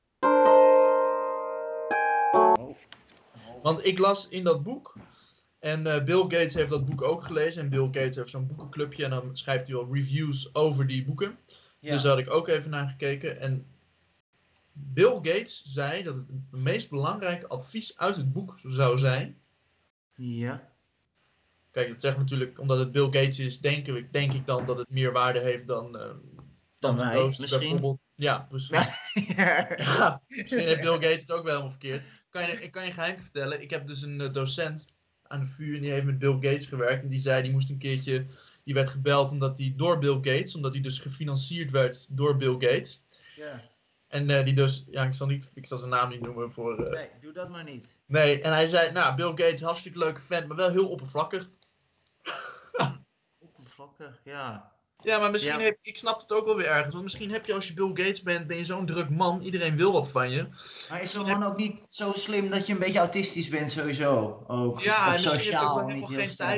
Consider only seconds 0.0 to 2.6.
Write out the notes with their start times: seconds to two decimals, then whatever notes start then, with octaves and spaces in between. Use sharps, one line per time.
0.23 D4 A#4 C5
0.45 C5 D#5 A#5
1.91 G5 G#5
2.33 F#3 A3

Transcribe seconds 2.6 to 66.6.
Want ik las in dat boek En eh, Bill Gates heeft dat boek ook gelezen. En Bill Gates heeft zo'n boekenclubje. En dan schrijft hij wel reviews over die boeken. Dus daar had ik ook even naar gekeken. En Bill Gates zei dat het het meest belangrijke advies uit het boek zou zijn. Ja. Kijk, dat zegt natuurlijk, omdat het Bill Gates is, denk ik, denk ik dan dat het meer waarde heeft dan. eh Dan wij, Roos misschien. bijvoorbeeld. Ja, precies. Ja, misschien heeft Bill Gates het ook wel helemaal verkeerd. Kan je, ik kan je geheim vertellen. Ik heb dus een eh, docent aan de vuur en die heeft met Bill Gates gewerkt. En die zei, die moest een keertje, die werd gebeld omdat hij door Bill Gates, omdat hij dus gefinancierd werd door Bill Gates. ja. En eh, die dus, ja, ik zal, niet, ik zal zijn naam niet noemen voor... eh, Nee, doe dat maar niet. nee, en hij zei, nou, Bill Gates, hartstikke leuke vent, maar wel heel oppervlakkig. Oppervlakkig, ja. Ja, maar misschien Ja. heeft, ik snap het ook wel weer ergens. Want misschien heb je als je Bill Gates bent, ben je zo'n druk man. Iedereen wil wat van je. Maar is zo'n man ook niet zo slim dat je een beetje autistisch bent sowieso? Ook. Ja, en misschien heb je ook sociaal helemaal heel geen sterk.